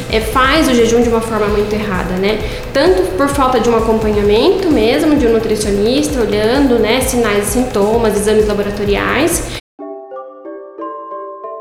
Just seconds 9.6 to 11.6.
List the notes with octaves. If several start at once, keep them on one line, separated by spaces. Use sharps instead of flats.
D4 G4 E5
C5 G5 D6
E4 G4 D5
E4 A4 D5 C6
G4 D5 C6
A4 E5 C6